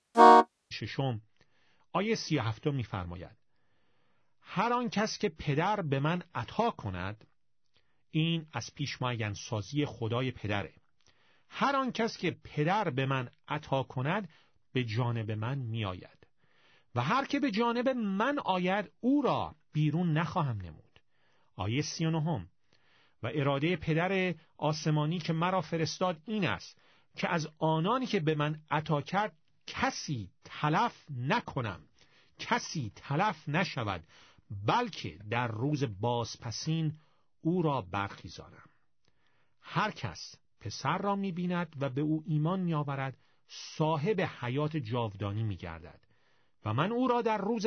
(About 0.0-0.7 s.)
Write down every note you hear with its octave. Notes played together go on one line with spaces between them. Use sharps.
A#3 D#4 F#4